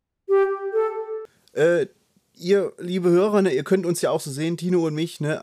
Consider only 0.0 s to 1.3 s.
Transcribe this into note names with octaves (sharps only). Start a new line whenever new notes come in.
G4
A4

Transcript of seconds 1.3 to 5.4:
äh, ihr, liebe Hörer, ne, ihr könnt uns ja auch so sehen, Tino und mich, ne,